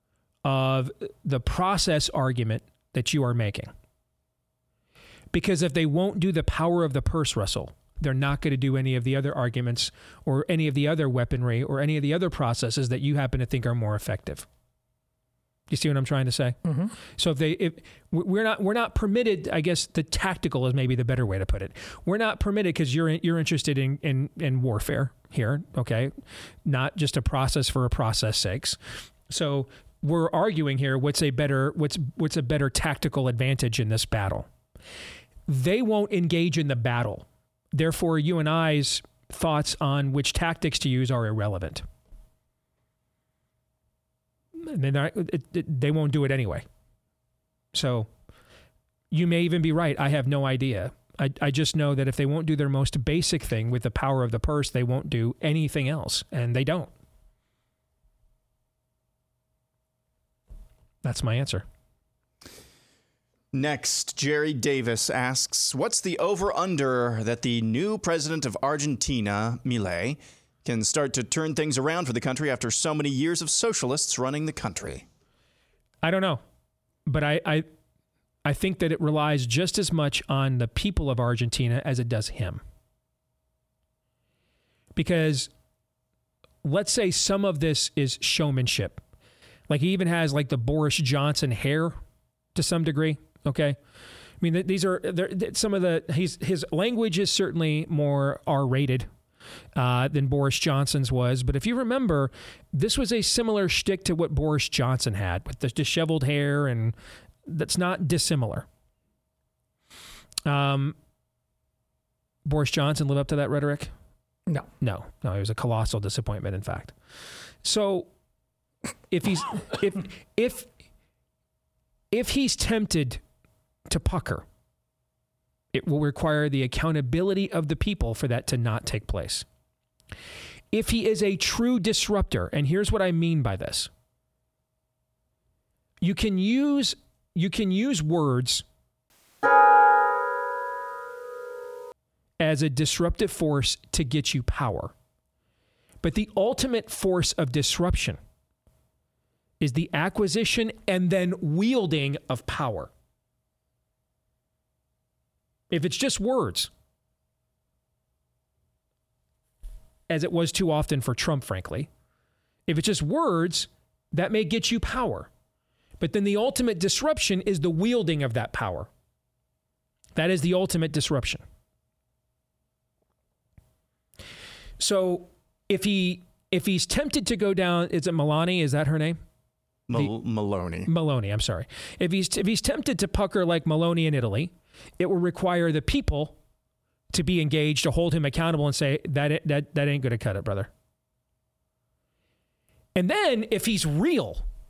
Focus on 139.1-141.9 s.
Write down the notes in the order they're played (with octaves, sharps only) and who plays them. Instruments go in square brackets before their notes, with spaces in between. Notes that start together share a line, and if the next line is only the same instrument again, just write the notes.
[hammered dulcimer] G#4 A#4 B4 C#5